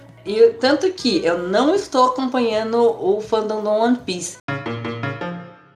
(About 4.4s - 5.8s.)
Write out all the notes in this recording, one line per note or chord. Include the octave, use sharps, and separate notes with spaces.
C#3
A#2
A#2
C#3
F3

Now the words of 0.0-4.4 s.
E tanto que eu não estou acompanhando o fandom do One Piece.